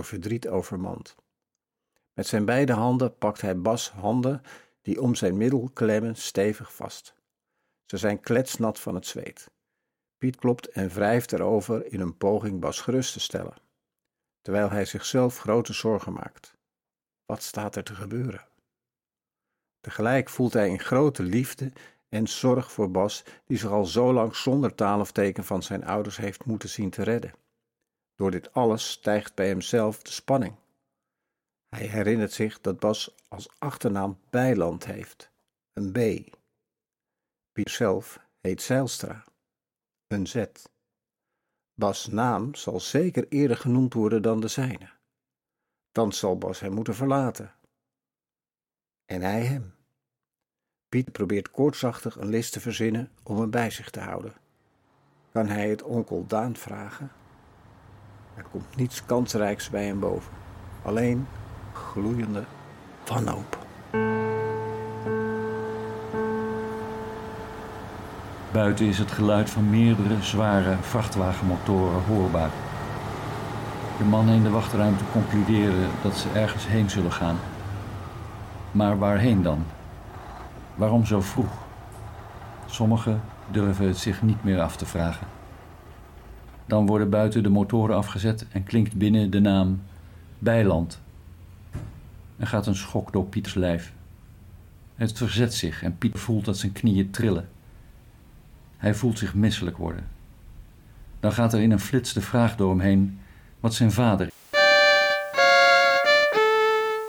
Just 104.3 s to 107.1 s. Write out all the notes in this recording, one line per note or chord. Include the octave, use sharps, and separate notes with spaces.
D5 G5
C#5 F5
D5
A4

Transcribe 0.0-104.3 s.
verdriet overmand. Met zijn beide handen pakt hij Bas' handen die om zijn middel klemmen stevig vast. Ze zijn kletsnat van het zweet. Piet klopt en wrijft erover in een poging Bas gerust te stellen, terwijl hij zichzelf grote zorgen maakt. Wat staat er te gebeuren? Tegelijk voelt hij een grote liefde en zorg voor Bas, die zich al zo lang zonder taal of teken van zijn ouders heeft moeten zien te redden. Door dit alles stijgt bij hemzelf de spanning. Hij herinnert zich dat Bas als achternaam Bijland heeft, een B. Piet zelf heet Zeilstra, een Z. Bas' naam zal zeker eerder genoemd worden dan de zijne. Dan zal Bas hem moeten verlaten. En hij hem. Piet probeert koortsachtig een list te verzinnen om hem bij zich te houden. Kan hij het onkel Daan vragen? Er komt niets kansrijks bij hem boven. Alleen gloeiende wanhoop. Buiten is het geluid van meerdere zware vrachtwagenmotoren hoorbaar. De mannen in de wachtruimte concluderen dat ze ergens heen zullen gaan. Maar waarheen dan? Waarom zo vroeg? Sommigen durven het zich niet meer af te vragen. Dan worden buiten de motoren afgezet en klinkt binnen de naam Bijland er gaat een schok door Pieters lijf. Het verzet zich en Pieter voelt dat zijn knieën trillen. Hij voelt zich misselijk worden. Dan gaat er in een flits de vraag door hem heen wat zijn vader